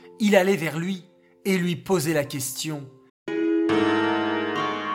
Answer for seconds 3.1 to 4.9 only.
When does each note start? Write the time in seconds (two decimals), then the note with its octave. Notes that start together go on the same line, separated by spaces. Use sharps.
3.28 E4 G#4
3.69 G#2 A3 A4 A#4
4.25 A#4
4.56 F5 G5 A#5 C6 C#6